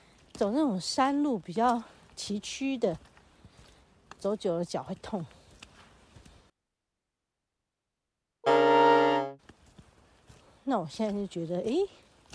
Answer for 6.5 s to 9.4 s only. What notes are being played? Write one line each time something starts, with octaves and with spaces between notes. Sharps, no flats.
C#3 D4 A#4 A#5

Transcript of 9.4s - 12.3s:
那我现在就觉得，诶，